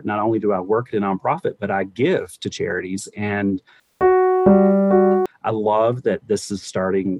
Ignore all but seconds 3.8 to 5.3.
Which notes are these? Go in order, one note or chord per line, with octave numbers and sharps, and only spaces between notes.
F#4
G3
F#4